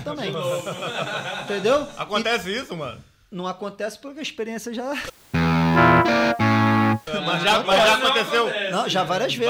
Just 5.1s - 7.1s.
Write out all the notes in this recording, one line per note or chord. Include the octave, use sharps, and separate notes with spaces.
E2
A#2 E4 F4
A#3 E4 D5
A2 C#4